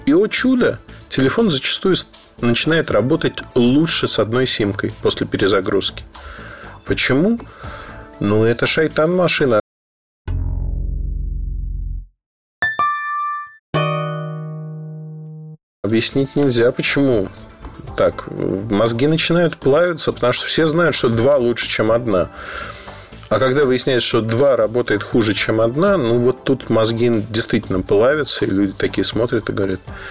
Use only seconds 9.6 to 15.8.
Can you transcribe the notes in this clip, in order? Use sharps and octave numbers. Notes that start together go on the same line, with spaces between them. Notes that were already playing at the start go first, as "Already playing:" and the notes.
F1 C#2
A6
D6
D#3 F#4 D5 D#5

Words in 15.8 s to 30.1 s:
Объяснить нельзя, почему так. Мозги начинают плавиться, потому что все знают, что два лучше, чем одна. А когда выясняется, что два работает хуже, чем одна, ну вот тут мозги действительно плавятся, и люди такие смотрят и говорят,